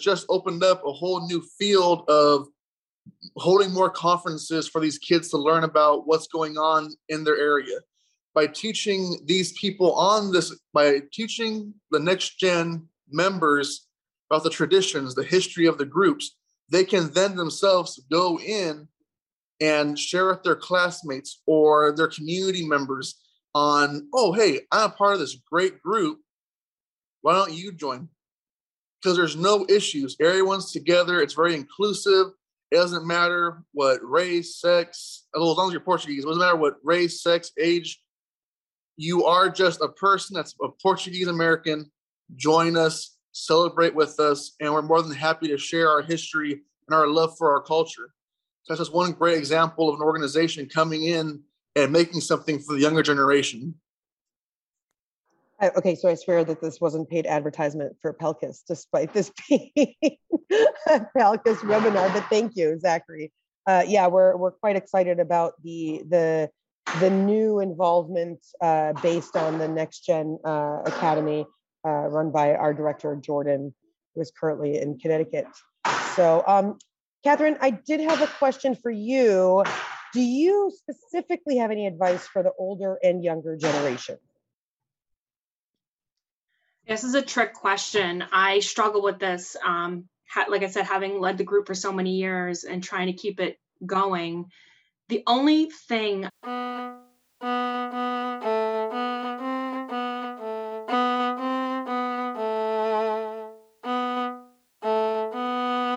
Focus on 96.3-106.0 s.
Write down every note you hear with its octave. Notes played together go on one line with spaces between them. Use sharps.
B3
B3
B3
A3
B3
C4
B3
A3
B3
C4
B3
A3
B3
A3
B3